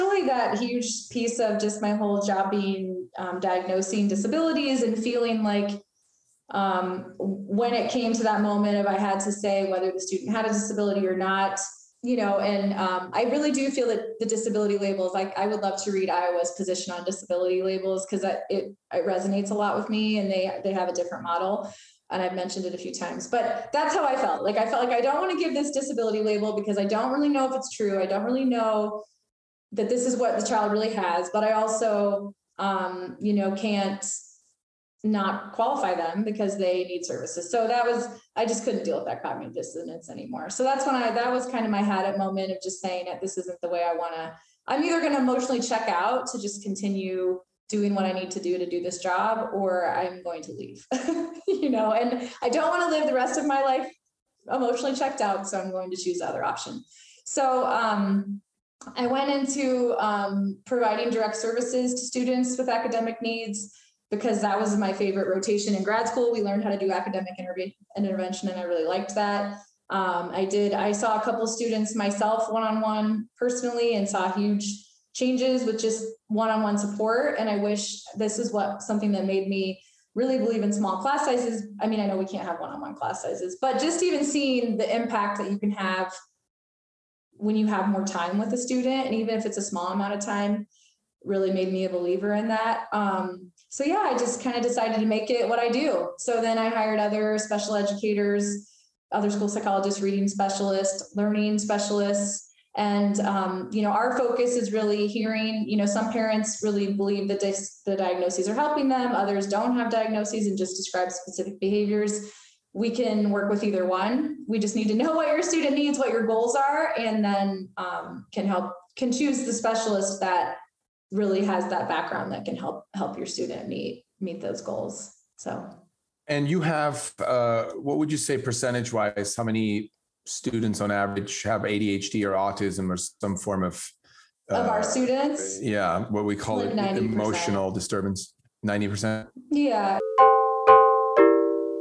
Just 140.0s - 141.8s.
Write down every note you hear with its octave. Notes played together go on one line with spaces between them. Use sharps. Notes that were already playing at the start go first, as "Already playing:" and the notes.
Already playing: A4 C5
A4 C5 G5 C6
A4 C5 G5 C6
E4 G4 A#4 D5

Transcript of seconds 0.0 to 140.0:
really that huge piece of just my whole job being um, diagnosing disabilities and feeling like um, when it came to that moment of I had to say whether the student had a disability or not, you know, and um, I really do feel that the disability labels, like I would love to read Iowa's position on disability labels because it, it resonates a lot with me and they, they have a different model and I've mentioned it a few times, but that's how I felt. Like I felt like I don't want to give this disability label because I don't really know if it's true. I don't really know that this is what the child really has, but I also, um, you know, can't not qualify them because they need services. So that was I just couldn't deal with that cognitive dissonance anymore. So that's when I that was kind of my had it moment of just saying that this isn't the way I want to. I'm either going to emotionally check out to just continue doing what I need to do to do this job, or I'm going to leave. you know, and I don't want to live the rest of my life emotionally checked out, so I'm going to choose the other option. So um, I went into um, providing direct services to students with academic needs because that was my favorite rotation in grad school. We learned how to do academic and intervention, and I really liked that. Um, I did. I saw a couple students myself one on one personally, and saw huge changes with just one-on-one support and i wish this is what something that made me really believe in small class sizes i mean i know we can't have one-on-one class sizes but just even seeing the impact that you can have when you have more time with a student and even if it's a small amount of time really made me a believer in that um, so yeah i just kind of decided to make it what i do so then i hired other special educators other school psychologists reading specialists learning specialists and um, you know, our focus is really hearing. You know, some parents really believe that dis- the diagnoses are helping them. Others don't have diagnoses and just describe specific behaviors. We can work with either one. We just need to know what your student needs, what your goals are, and then um, can help can choose the specialist that really has that background that can help help your student meet meet those goals. So. And you have, uh, what would you say percentage wise? How many students on average have ADHD or autism or some form of uh, of our uh, students. Yeah, what we call like it 90%. emotional disturbance. Ninety percent. Yeah,